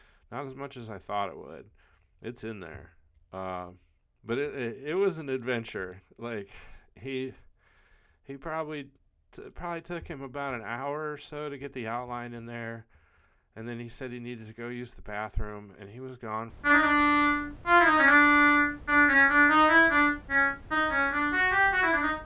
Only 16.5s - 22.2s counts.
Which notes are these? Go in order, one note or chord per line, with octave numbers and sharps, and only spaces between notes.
D4
D#4
D4
F4
E4
D#4
C#4
D4
D4
C#4
D4
D#4
E4
D4
C#4
D#4
C#4
D4
F#4
G4
F#4
E4
D4
D#4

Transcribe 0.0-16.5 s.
not as much as I thought it would. It's in there, uh, but it, it, it was an adventure. Like he he probably t- probably took him about an hour or so to get the outline in there. And then he said he needed to go use the bathroom, and he was gone